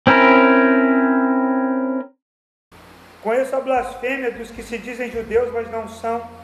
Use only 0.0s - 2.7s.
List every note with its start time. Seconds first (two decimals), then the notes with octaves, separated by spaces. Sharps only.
0.07 C4 C#4 E4 A#4